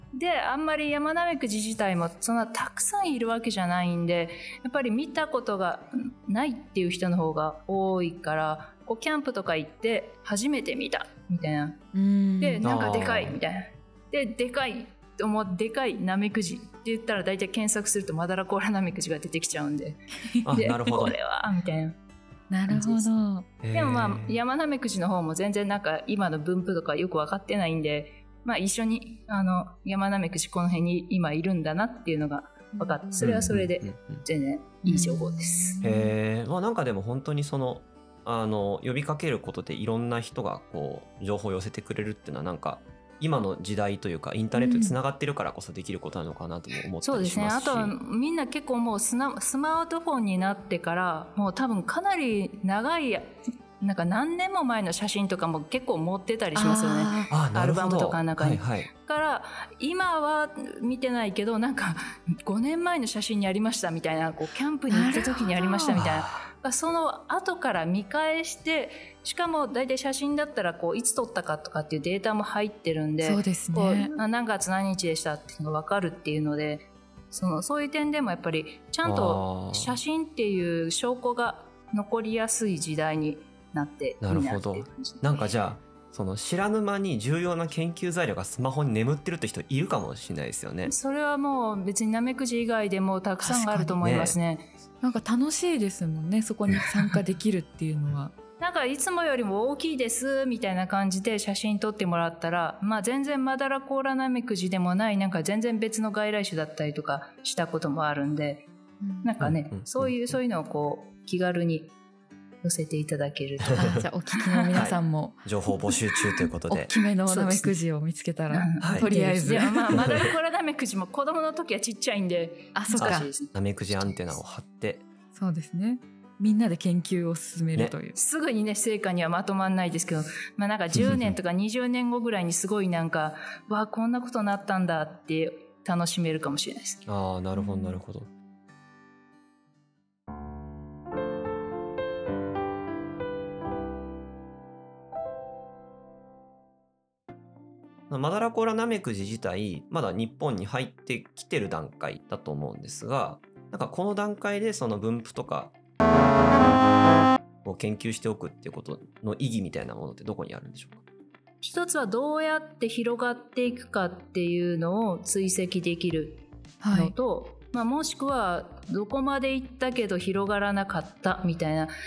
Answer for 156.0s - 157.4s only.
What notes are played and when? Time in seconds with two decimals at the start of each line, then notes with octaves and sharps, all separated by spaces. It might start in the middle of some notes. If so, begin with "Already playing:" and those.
Already playing: E2 A3
156.13 C#3
156.35 E2
156.50 C#4
156.58 G#2 C4
156.80 G#2
157.04 E3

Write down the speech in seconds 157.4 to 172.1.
を研究しておくっていうことの意義みたいなものってどこにあるんでしょうか？一つはどうやって広がっていくかっていうのを追跡できるはい。のと、まあ、もしくはどこまで行ったけど広がらなかったみたいな